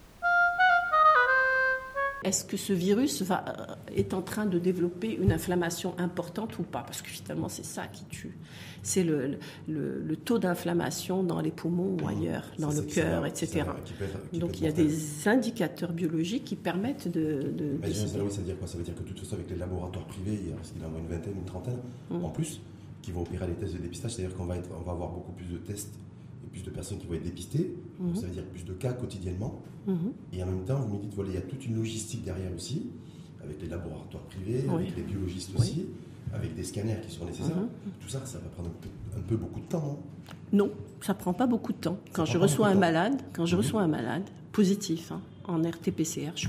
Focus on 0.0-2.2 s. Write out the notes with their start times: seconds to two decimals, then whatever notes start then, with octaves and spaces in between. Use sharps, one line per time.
0.23 F5
0.59 F#5
0.70 F5
0.92 D#5
1.04 D#5
1.15 B4
1.27 C5
1.96 C#5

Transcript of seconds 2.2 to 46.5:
Est-ce que ce virus va, euh, est en train de développer une inflammation importante ou pas? Parce que finalement, c'est ça qui tue. C'est le, le, taux d'inflammation dans les poumons ou ailleurs, dans le cœur, etc. Donc il y a des indicateurs biologiques qui permettent de. ça veut dire quoi? Ça veut dire que de toute façon, avec les laboratoires privés, il y a, une vingtaine, une trentaine mmh. en plus, qui vont opérer les tests de dépistage. C'est-à-dire qu'on va, on va avoir beaucoup plus de tests plus de personnes qui vont être dépistées, mhm. ça veut dire plus de cas quotidiennement. Mhm. Et en même temps, vous me dites, voilà, il y a toute une logistique derrière aussi, avec les laboratoires privés, avec les biologistes aussi, avec des scanners qui sont nécessaires. Mhm. Tout ça, ça va prendre un peu, beaucoup de temps, non Non, ça prend pas beaucoup de temps. Quand je reçois un malade, quand je reçois un malade positif hein, en RT-PCR, je